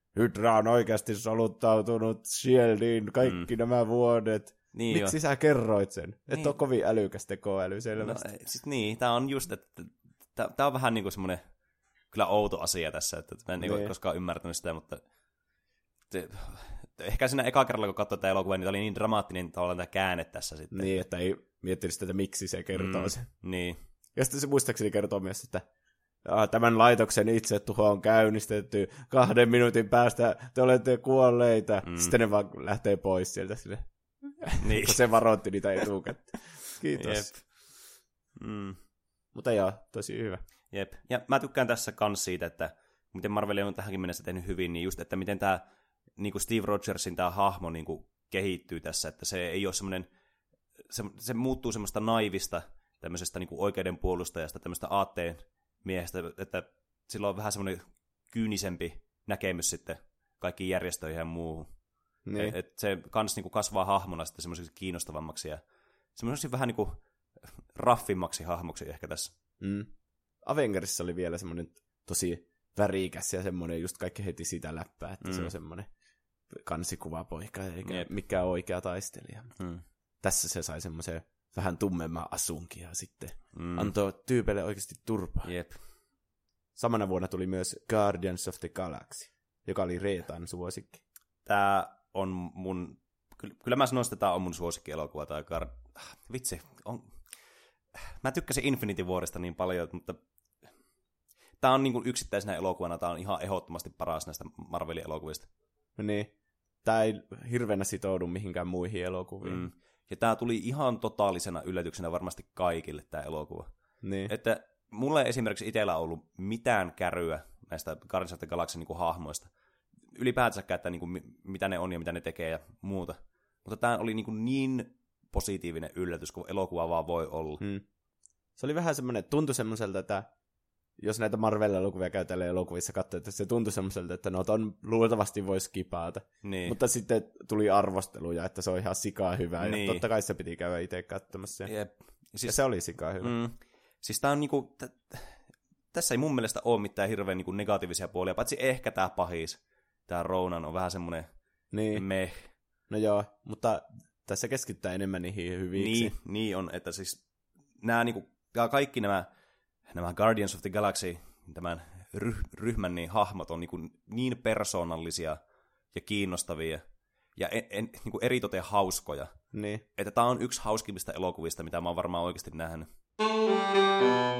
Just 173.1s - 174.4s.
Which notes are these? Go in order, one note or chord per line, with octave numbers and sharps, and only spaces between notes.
A3
G3
G3
B2